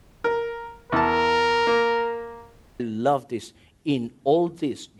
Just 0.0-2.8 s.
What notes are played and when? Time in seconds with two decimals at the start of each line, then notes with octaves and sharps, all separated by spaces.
0.24 A#4
0.92 E2 A#4 A5
1.67 A#3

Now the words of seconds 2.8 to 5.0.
love this. In all this,